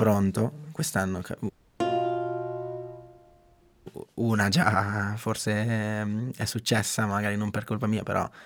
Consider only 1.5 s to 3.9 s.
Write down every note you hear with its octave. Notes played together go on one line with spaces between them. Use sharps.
B2 F4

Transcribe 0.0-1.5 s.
pronto. Quest'anno